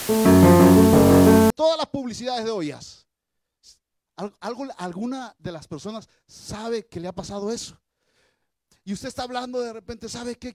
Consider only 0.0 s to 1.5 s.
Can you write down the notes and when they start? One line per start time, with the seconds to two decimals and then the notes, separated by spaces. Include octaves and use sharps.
0.09 A3
0.25 F#2
0.43 F3
0.59 F#2
0.76 A3
0.93 F#1
1.10 F#2
1.26 A3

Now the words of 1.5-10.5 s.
todas las publicidades de ollas. ¿Algo, ¿Alguna de las personas sabe que le ha pasado eso? Y usted está hablando de repente, ¿sabe qué?